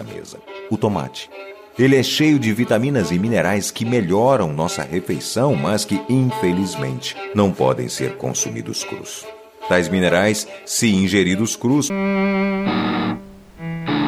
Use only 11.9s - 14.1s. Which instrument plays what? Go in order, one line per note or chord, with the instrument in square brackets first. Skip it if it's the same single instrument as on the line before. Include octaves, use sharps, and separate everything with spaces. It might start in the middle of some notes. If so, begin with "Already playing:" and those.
Already playing: [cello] G3
[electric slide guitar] A2 F#3 A#3 D#4
[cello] E3
[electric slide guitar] C#3 E3 A3 D4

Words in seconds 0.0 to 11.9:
mesa: o tomate. Ele é cheio de vitaminas e minerais que melhoram nossa refeição, mas que, infelizmente, não podem ser consumidos crus. Tais minerais, se ingeridos crus,